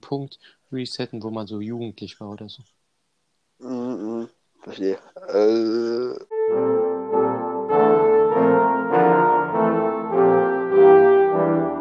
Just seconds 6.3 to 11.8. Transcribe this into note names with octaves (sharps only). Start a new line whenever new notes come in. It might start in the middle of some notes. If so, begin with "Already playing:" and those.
Already playing: A4
A#2 G3 C4
A#2 G3 C4 A4
E2 D3 A3 A4
A#2 F3 A3 C4 A#4
E2 D3 F3 A#4
F2 E3 A3 C4 A4
A#2 F3 C4 G4
G2 E3 A#3 G4
E2 E3 G3 D4